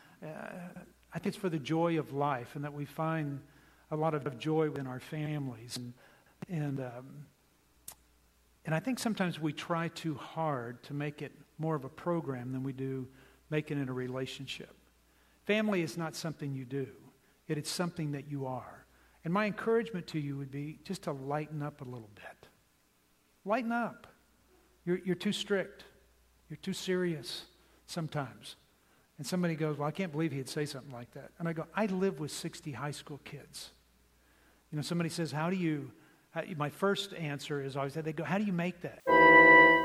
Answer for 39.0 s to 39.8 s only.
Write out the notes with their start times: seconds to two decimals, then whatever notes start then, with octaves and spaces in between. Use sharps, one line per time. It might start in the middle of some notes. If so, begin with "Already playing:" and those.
39.08 D#2 E3 C5 B5